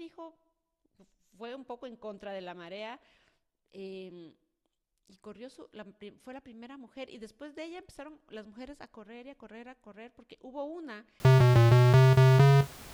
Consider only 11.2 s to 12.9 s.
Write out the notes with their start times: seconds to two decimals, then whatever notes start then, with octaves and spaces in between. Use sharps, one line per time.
11.25 C3
11.40 B2
11.56 A#2
11.71 B2
11.94 C3
12.17 C3
12.39 C#3